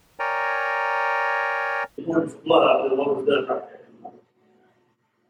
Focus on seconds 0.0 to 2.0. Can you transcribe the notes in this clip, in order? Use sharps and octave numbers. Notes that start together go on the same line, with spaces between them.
A#4 C#5 D5 G5 G#5 A#5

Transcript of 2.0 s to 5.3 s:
importance of love than what was done right there.